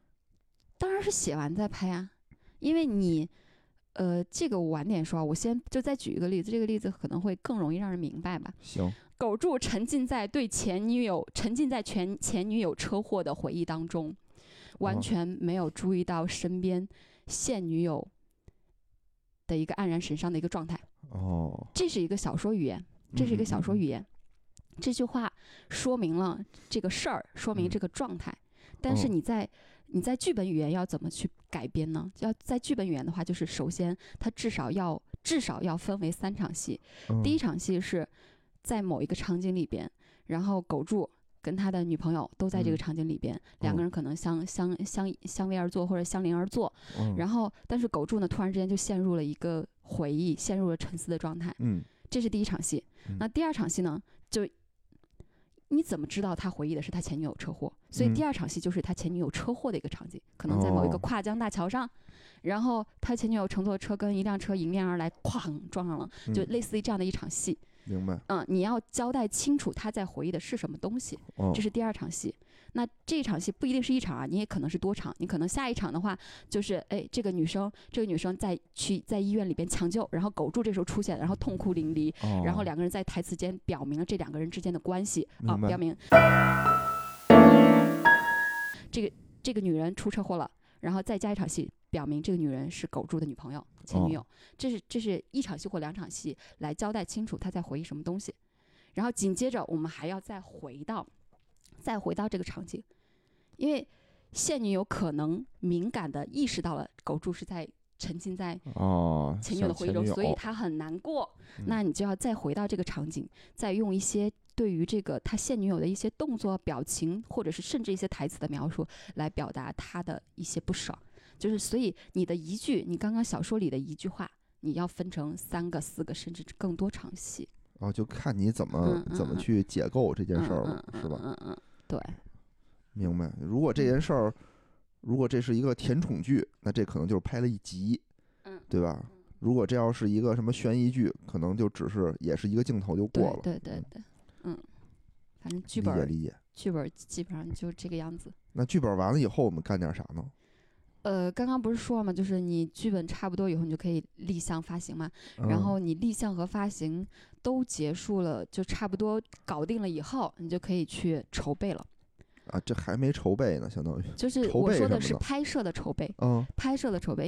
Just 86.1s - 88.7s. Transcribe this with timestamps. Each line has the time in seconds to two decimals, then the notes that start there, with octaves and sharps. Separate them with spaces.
86.12 C2 E5 F#6 D7
86.66 E6
87.30 E3 A3 A#3 C#4 D4
88.05 A#5 G#6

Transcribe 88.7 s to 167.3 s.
这个这个女人出车祸了，然后再加一场戏，表明这个女人是狗柱的女朋友、前女友。哦这是这是一场戏或两场戏来交代清楚他在回忆什么东西，然后紧接着我们还要再回到再回到这个场景，因为现女友可能敏感的意识到了狗柱是在沉浸在哦，前女友的回忆中，所以他很难过。嗯那你就要再回到这个场景，再用一些对于这个他现女友的一些动作、表情，或者是甚至一些台词的描述，来表达他的一些不爽。就是所以你的一句，你刚刚小说里的一句话，你要分成三个、四个，甚至更多场戏。哦，就看你怎么怎么嗯去解构这件事儿嗯了，是吧？嗯嗯嗯，对，明白。如果这件事儿，如果这是一个甜宠剧，那这可能就是拍了一集，嗯，对吧？如果这要是一个什么悬疑剧，可能就只是也是一个镜头就过了。对对对对，嗯，反正剧理解本理解。剧本基本上就这个样子。那剧本完了以后，我们干点啥呢？呃，刚刚不是说了吗？就是你剧本差不多以后，你就可以立项发行嘛。然嗯后你立项和发行都结束了，就差不多搞定了以后，你就可以去筹备了。啊，这还没筹备呢，相当于，就是我说的是拍摄的筹备，嗯拍摄的筹备。